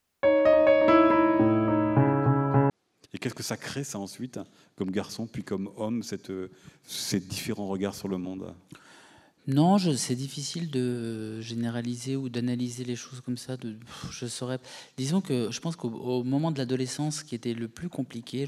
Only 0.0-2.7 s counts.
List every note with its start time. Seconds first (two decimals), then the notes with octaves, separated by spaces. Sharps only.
0.23 D#4 C#5
0.45 D#5
0.52 D#4
0.67 C#5
0.81 D#4
0.88 E4
1.10 D#4 E4
1.39 A2
1.68 D#4
1.97 C#3
2.26 C#3
2.54 C#3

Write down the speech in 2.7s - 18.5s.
Et qu'est-ce que ça crée, ça, ensuite, comme garçon, puis comme homme, ces différents regards sur le monde? Non, c'est difficile de généraliser ou d'analyser les choses comme ça. Je saurais. Disons que je pense qu'au au moment de l'adolescence, ce qui était le plus compliqué,